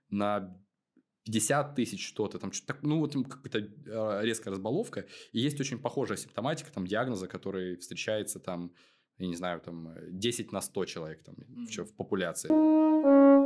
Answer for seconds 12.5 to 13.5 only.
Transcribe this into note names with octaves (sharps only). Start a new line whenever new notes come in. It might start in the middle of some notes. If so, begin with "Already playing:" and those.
Already playing: D#4
C#4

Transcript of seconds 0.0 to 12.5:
на 50 тысяч что-то, там что-то, ну, вот какая-то э, резкая разбаловка. И есть очень похожая симптоматика, там, диагноза, который встречается там, я не знаю, там, 10 на 100 человек там, mm-hmm. в, популяции,